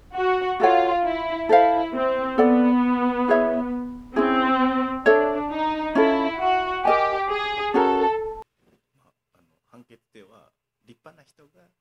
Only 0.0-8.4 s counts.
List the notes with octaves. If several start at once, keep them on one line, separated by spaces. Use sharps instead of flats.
F#4
F4 F#4 A4 C#5 F#5
E4
E4 A4 C5 F5
C4
B3 A4 D5 F#5
E4 G#4 C#5 E5
C4 C#4 E4 G#4
D4 A4 C#5 E5
D#4
C#4 E4 F4 A4
F#4
G4 A#4 D#5 G#5
G#4
C#4 F#4 A4 A#4